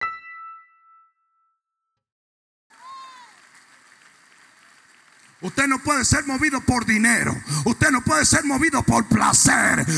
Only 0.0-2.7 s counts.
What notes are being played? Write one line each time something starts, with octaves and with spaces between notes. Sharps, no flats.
E6 B6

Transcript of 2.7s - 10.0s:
Usted no puede ser movido por dinero. Usted no puede ser movido por placer.